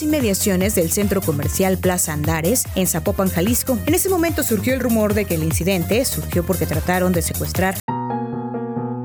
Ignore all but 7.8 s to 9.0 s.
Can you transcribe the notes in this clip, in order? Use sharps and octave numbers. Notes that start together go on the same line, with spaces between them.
B2 A#5
A#3 G#5
B2
A#3
B2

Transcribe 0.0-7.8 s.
inmediaciones del centro comercial Plaza Andares, en Zapopan, Jalisco. En ese momento surgió el rumor de que el incidente surgió porque trataron de secuestrar